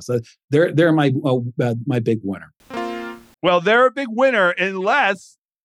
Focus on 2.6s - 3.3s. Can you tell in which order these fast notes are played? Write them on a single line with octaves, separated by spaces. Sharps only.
C4 A#3 F4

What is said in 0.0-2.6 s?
So they're they're my uh, uh my big winner.